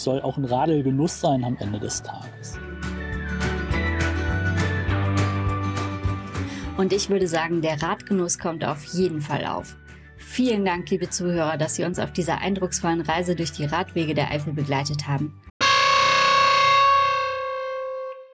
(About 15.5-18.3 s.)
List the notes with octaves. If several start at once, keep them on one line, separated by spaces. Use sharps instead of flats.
C5 C#5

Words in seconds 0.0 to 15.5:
soll auch ein Radelgenuss sein am Ende des Tages. Und ich würde sagen, der Radgenuss kommt auf jeden Fall auf. Vielen Dank, liebe Zuhörer, dass Sie uns auf dieser eindrucksvollen Reise durch die Radwege der Eifel begleitet haben.